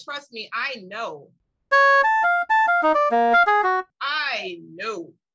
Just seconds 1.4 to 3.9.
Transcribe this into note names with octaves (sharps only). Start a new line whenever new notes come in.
C#5
A5
F5
A5
F5
D#4
D5
A#3
F5
G#4
F#4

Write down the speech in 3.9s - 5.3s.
I know.